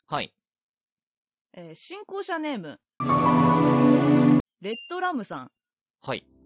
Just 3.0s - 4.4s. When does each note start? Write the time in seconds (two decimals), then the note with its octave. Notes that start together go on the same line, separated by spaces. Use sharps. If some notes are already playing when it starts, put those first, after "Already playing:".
Already playing: C#3 E3 B3 D4 D6
3.09 C#6
3.25 B5